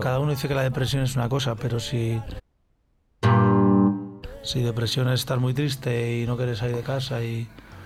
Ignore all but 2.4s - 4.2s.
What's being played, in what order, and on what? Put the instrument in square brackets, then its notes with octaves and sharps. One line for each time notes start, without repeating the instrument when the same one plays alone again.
[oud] G2 A#2